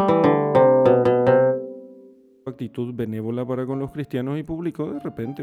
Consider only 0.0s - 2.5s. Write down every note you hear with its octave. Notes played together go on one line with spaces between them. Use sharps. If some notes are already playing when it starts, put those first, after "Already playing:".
Already playing: G3 A3
E3
D3
C3
B2
B2
C3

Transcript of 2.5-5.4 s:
actitud benévola para con los cristianos y publicó de repente